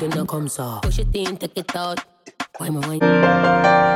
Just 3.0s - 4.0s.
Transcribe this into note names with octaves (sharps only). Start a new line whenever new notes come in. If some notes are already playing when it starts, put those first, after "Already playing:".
Already playing: D3 F3 C4 F4 A#4 C5 D5
C5 F5
C5 F5
D5 G5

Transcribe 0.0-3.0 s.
then it comes off. Push it in, take it out. Why my when